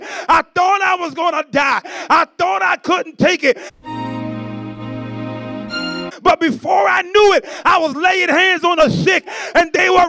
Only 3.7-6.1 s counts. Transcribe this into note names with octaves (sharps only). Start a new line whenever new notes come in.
A#2 G#3 C4 D#4 A#5
A#2 G#3 C4 D#4
F3 C4 D#4 F6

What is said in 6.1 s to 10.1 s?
But before I knew it, I was laying hands on the sick and they were